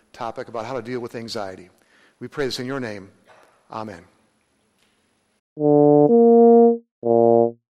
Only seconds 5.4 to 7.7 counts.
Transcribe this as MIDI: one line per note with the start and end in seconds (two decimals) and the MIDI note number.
5.59 6.05 50
6.09 6.71 58
7.04 7.44 46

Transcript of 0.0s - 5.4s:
topic about how to deal with anxiety. We pray this in your name. Amen.